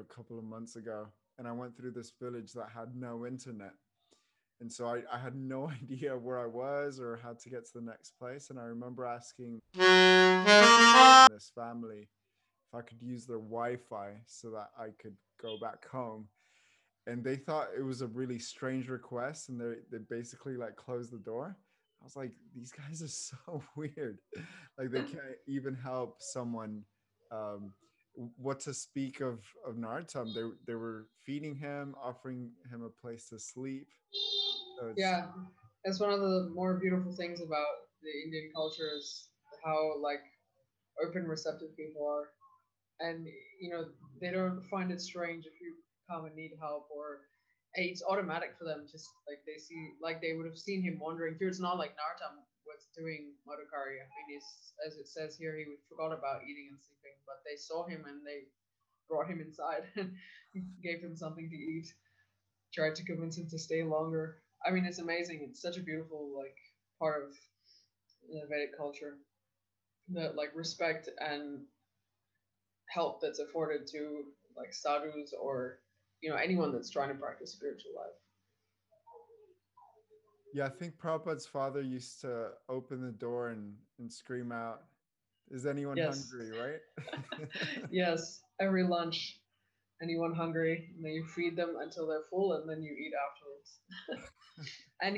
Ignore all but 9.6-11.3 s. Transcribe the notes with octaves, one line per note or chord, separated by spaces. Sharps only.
F#3
G#3
A#3
A#3
C4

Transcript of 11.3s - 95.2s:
this family if I could use their Wi Fi so that I could go back home. And they thought it was a really strange request. And they, they basically like closed the door. I was like, these guys are so weird. Like they can't even help someone. Um, what to speak of of Narottam? They they were feeding him, offering him a place to sleep. So Yeah, that's one of the more beautiful things about the Indian culture is how like open, receptive people are, and you know they don't find it strange if you come and need help or it's automatic for them. Just like they see, like they would have seen him wandering through. It's not like Narottam was doing Madhukari. I mean, as it says here, he forgot about eating and sleeping, but they saw him and they brought him inside and gave him something to eat. Tried to convince him to stay longer. I mean, it's amazing. It's such a beautiful like part of the Vedic culture. The like respect and help that's afforded to like sadhus or you know anyone that's trying to practice spiritual life. Yeah, I think Prabhupada's father used to open the door and, and scream out, Is anyone Yes. hungry, right? yes, every lunch, anyone hungry, and then you feed them until they're full, and then you eat afterwards. and